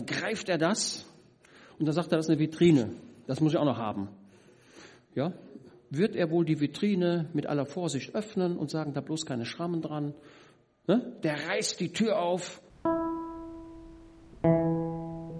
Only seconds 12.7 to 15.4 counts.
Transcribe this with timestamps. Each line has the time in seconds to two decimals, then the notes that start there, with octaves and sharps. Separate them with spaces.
12.85 E4
14.44 E3